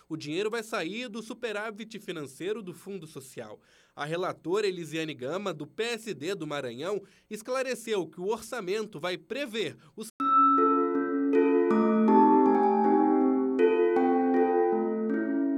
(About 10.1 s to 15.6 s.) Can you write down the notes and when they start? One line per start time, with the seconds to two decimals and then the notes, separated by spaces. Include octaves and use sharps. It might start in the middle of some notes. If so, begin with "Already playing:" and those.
10.20 C#4 E6
10.58 F4 A4
10.95 C#4
11.33 F4 A4
11.71 A3 D6
12.08 C4 D#4 G4 A5
12.46 A3 G#5
12.55 G5
12.63 G#5
12.84 C4 D#4 G4
13.21 C4
13.59 F4 A4
13.96 C4 G5
14.34 F4 A4
14.72 A3
15.10 C#4 E4